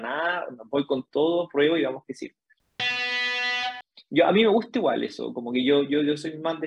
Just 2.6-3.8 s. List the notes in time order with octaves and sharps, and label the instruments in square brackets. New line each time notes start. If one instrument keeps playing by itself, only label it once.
[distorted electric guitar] B3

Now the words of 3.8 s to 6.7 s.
Yo, a mí me gusta igual eso, como que yo, yo, yo soy más de